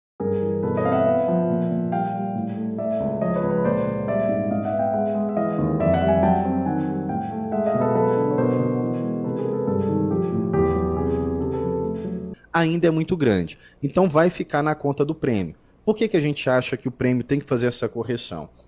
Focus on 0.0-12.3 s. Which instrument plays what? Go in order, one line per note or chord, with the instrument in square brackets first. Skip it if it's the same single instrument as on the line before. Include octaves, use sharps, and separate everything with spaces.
[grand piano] G2 G#4 A#4
E3
B2 A4 B4
C#5 D#5
C4 F5
E5 F#5
B3
F3
A#2
A#2
G3 F5 G5
G3
A2
A3
A3 D5 E5
C#2
F3 C#5 D#5
B4 C#5
C#2
B4 C#5
A#2 C5 D5
A#2
G3 D5 E5
G#2
G#2 D#5 F5
E5 F#5
B3
F5 G5
G#3 E5 F#5
G#3
E5
E3 D#5 F5
D#2
F2 D5 E5
E5 F#5
G3
F#5 G#5
F#3 G5 A5
C4
D#3 F#5 G#5
G3
A2 F5 G5
A3
G#3 E5 F#5
D#5 F5
B2
A4 B4
F#3 A4 B4
D3
C#5
B2 A#4 C5
B2
E3
G#3
C3 A4 B4
G#4 A#4
G#3
A4 B4
G2 G4 A4
D#3
F3 G4
A2
E2 G4
F#3
C3 G#4
C3
C#3 G4 A4
A4 B4
F3
A3
F#3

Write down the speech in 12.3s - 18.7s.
ainda é muito grande. Então vai ficar na conta do prêmio. Por que, que a gente acha que o prêmio tem que fazer essa correção?